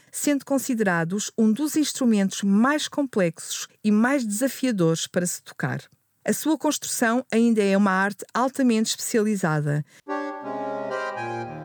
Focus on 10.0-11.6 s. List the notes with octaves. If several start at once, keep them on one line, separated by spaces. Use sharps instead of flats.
D4 G4 C#5
C3 G#3 C#4
G4 C5 D#5 G5 B5 F6
A#2 G5 G#5
D#2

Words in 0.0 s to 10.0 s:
sendo considerados um dos instrumentos mais complexos e mais desafiadores para se tocar. A sua construção ainda é uma arte altamente especializada